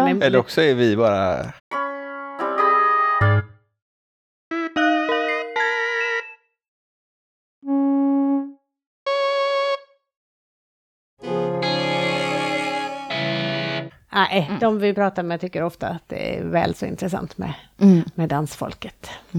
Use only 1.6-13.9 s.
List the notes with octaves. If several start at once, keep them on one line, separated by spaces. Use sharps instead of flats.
C#4 B5 C#6
G3 C4 E4
G4 G#4 D#5 B5
G#2 G#4 D5 F5 G5
E4
D#4 D#5 F5 F#6
A#4 F5
C7
A#4 A5 B5 G#6
E7
C#4
C#5
C#3 F3 B3 G#4
C#4 D#4 G#4 C#5 D5
C#3 E3 G3 G#4 E5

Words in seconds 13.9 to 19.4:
Nej, de vi pratar med tycker ofta att det är väl så intressant med, Mm. med dansfolket.